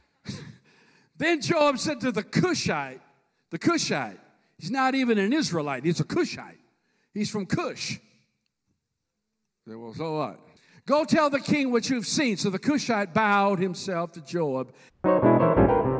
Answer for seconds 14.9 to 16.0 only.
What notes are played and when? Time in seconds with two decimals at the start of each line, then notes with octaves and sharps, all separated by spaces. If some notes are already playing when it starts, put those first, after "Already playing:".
15.04 F#3 D#4 C5 C#5
15.22 B2 G#3 D4 E4
15.40 E3 E4 A#4 C5 C#5
15.56 A#1 G#2 G3 C#4 F4 A4
15.68 A#4 B4 G5
15.85 C3